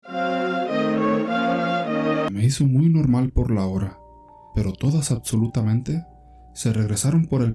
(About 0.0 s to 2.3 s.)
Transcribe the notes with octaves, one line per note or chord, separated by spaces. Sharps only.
F#3 C4 F5
D#3 A3 C4 D#5
C#5
F3 A#3 C#4 F5
F5
D#3 A#3 C#4 D#5